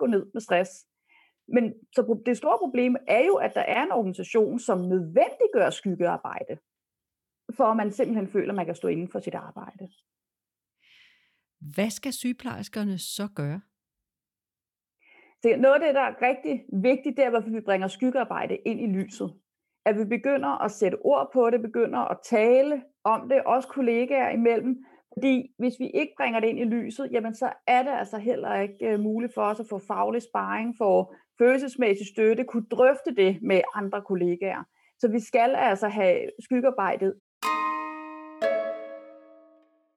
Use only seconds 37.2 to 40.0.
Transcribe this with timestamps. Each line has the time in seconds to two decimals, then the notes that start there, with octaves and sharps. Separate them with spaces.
37.43 D#4 C6 D#6
38.42 C#5 E5